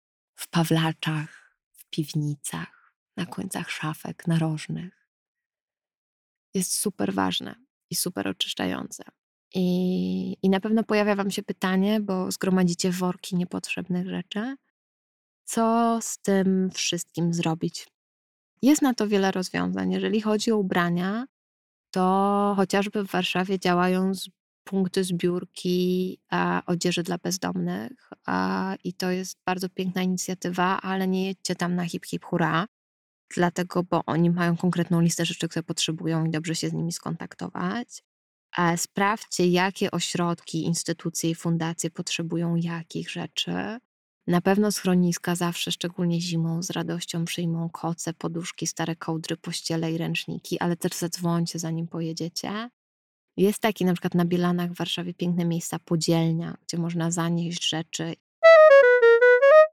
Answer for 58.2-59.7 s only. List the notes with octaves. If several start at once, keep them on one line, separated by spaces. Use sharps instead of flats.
E5
D#5
C#5
B4
A#4
B4
C#5
D#5